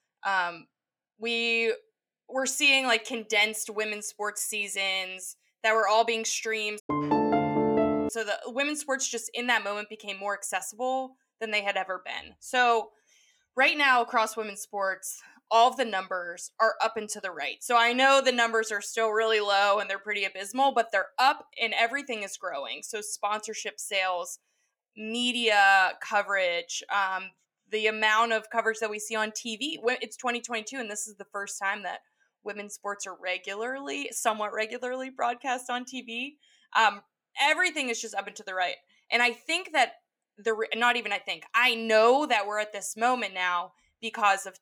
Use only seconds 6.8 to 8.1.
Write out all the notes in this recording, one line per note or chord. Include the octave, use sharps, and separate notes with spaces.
D3 C6
A3 D4 F4 A5
D3 F5
A3 D4 F4
D3 E5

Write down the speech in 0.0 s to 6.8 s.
um, we we're seeing like condensed women's sports seasons that were all being streamed.